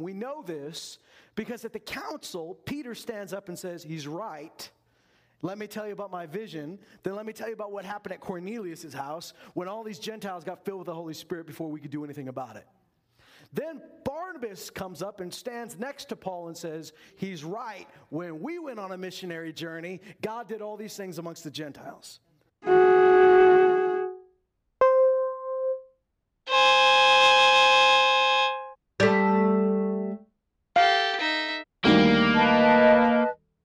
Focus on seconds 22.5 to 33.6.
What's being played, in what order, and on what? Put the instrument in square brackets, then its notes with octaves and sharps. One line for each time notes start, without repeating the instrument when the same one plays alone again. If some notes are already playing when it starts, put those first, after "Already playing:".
[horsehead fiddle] F#4 G#4
[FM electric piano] C5
[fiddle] C5 G#5
[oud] G3 A3
[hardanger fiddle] G4 A4 [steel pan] F5
[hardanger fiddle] D#4 E5
[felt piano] D2 D#3 G3 [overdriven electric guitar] A#3
[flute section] B4 D#5 A5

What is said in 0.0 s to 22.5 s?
We know this because at the council, Peter stands up and says, He's right. let me tell you about my vision. Then let me tell you about what happened at Cornelius' house when all these Gentiles got filled with the Holy Spirit before we could do anything about it. Then Barnabas comes up and stands next to Paul and says, He's right. When we went on a missionary journey, God did all these things amongst the Gentiles.